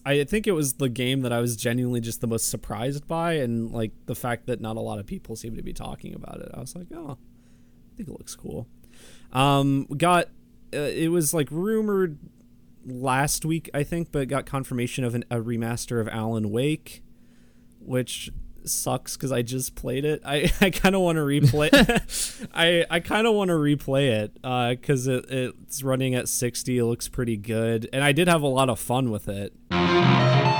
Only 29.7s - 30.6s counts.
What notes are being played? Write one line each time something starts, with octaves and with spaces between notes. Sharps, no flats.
F2
F3
C2
D#5
C#3
A5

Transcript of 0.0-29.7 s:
I think it was the game that I was genuinely just the most surprised by, and like the fact that not a lot of people seem to be talking about it. I was like, oh, I think it looks cool. Um, got uh, it was like rumored last week, I think, but got confirmation of an, a remaster of Alan Wake, which sucks because I just played it. I, I kind of want to replay. I I kind of want to replay it because uh, it, it's running at sixty. It looks pretty good, and I did have a lot of fun with it.